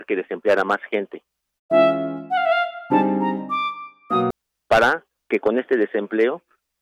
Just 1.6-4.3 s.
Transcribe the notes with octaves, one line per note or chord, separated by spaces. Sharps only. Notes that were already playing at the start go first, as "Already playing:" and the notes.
E3 G#3 C#4 F4 E5
F#5
F5
E5
F5
D3 G3 C4 D#4 G#4 A5
A#5
D6
B2 F#3 A#3 D#6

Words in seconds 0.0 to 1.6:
que desemplear a más gente